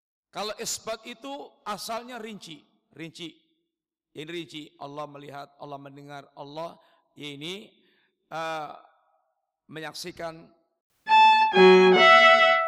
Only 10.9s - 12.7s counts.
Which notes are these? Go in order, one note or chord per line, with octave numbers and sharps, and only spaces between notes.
A5
F#3 G#5
E5 F#5